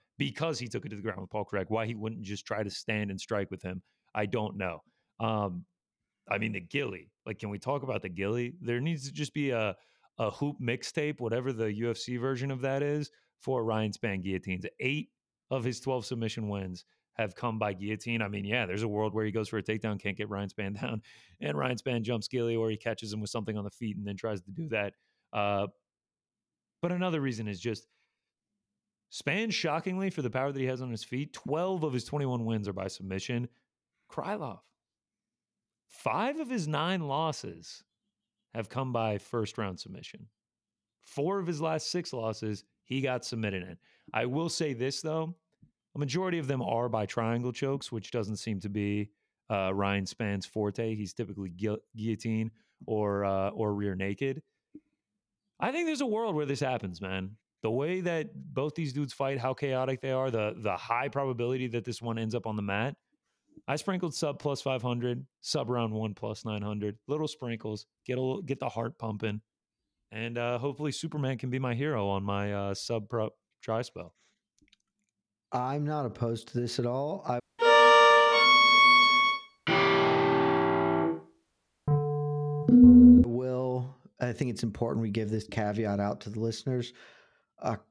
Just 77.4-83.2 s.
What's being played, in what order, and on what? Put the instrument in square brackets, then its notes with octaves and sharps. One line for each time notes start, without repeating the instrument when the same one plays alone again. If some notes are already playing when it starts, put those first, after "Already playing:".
[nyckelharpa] A#4 D5
C#6
[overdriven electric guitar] E3 G4
[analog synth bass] D3
[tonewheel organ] A#3 B3
[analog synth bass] E2